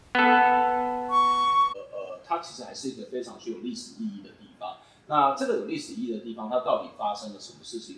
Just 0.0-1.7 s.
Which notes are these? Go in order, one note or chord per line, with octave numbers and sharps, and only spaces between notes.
B3 A4
C#6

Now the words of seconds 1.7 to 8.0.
呃，它其实还是一个非常具有历史意义的地方。那这个有历史意义的地方，它到底发生了什么事情？